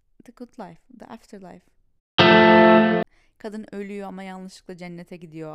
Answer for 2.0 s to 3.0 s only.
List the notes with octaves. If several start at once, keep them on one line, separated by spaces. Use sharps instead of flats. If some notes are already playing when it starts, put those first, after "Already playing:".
F3 A3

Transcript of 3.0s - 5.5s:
Kadın ölüyor ama yanlışlıkla cennete gidiyor.